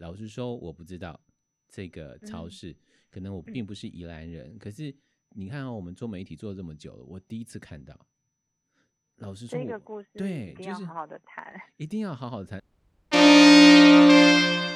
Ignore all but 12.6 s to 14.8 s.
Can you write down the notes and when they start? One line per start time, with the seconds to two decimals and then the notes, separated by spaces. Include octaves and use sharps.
13.13 F3 D4 D#4
14.09 C5